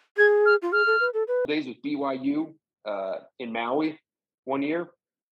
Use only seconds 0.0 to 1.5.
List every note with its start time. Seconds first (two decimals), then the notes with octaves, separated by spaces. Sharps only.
0.17 G#4 G#6
0.46 F6
0.62 F4
0.72 G#4 F6
0.86 A4
1.00 B4
1.14 A4
1.28 B4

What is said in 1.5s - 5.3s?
days with BYU uh, in Maui one year,